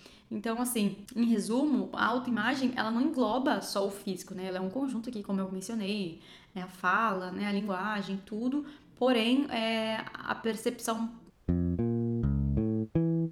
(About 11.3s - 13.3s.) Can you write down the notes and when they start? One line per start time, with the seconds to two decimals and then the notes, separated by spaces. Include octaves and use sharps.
11.49 F2
11.79 A#2
12.23 C#2
12.57 A2
12.95 E3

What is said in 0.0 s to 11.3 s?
Então, assim, em resumo, a autoimagem, ela não engloba só o físico, né? Ela é um conjunto aqui, como eu mencionei, né? a fala, né? a linguagem, tudo. Porém, é, a percepção